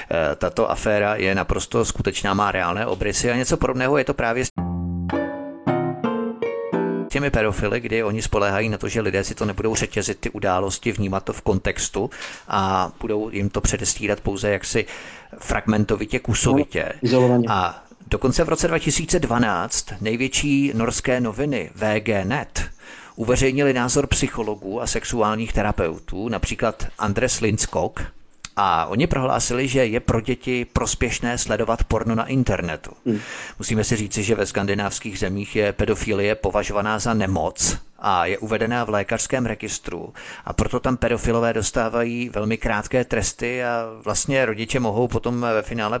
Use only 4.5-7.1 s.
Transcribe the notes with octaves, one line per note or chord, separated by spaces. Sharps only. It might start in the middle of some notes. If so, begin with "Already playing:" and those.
F2
C#4 E4 B4 C#5 D5
B2 D#3 C4 F4 D#5 F#5
A#3 A4 C5
A#4 C#5
F3 A#3 D4 E4 G4 B4